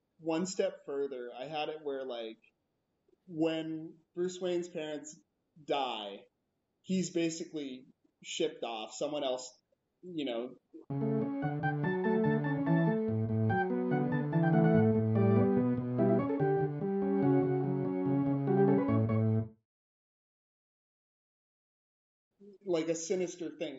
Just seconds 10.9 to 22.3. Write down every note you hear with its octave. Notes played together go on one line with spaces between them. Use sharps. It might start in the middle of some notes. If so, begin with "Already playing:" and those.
Already playing: C#3
A3
C#4
D3 F#5
D3 G5
F#3 A5
A3 A5
D3 A5
C#4 A5
E3 A5
A3
A2
A2
F#3 G5
B3
D3 F#5
D3 A5
E3 A5
G5
A3 F#5
F#5
A2
A2
G3 D5
B3
B2
B2
G3 E4
E4
C#4 C#5
A4
D3 G4
D3
G3
C#4
C#3 F#4
C#3
F#3
C#4
C#3
C#3
G3 F#4
G4
C#4 A4
B4
A2 C#5
A2 C#5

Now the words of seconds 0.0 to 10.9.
one step further. I had it where like when Bruce Wayne's parents die, he's basically shipped off. Someone else, you know,